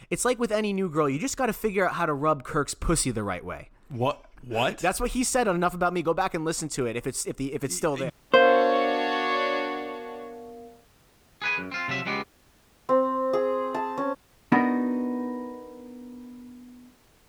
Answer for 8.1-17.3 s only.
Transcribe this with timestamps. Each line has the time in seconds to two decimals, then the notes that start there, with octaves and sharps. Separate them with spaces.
8.34 B3 D4 F#4 A#4 C5 C#5 F5
11.42 G#4 B4 G#5
11.58 F#2
11.72 C4 F4
11.88 C3 F3 F#3 E5
12.06 C#2 G#3 B3 G4
12.89 C4
13.33 G#4
13.74 A5
13.98 C#4
14.52 B3 D4 D#4 F#4 A#4